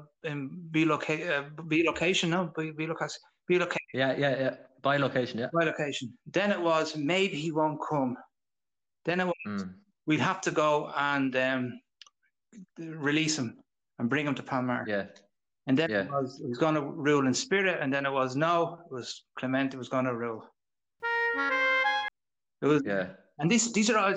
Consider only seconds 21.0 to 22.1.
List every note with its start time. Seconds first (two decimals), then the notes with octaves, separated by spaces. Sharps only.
21.03 A#4
21.36 C#4
21.50 C5
21.84 G#5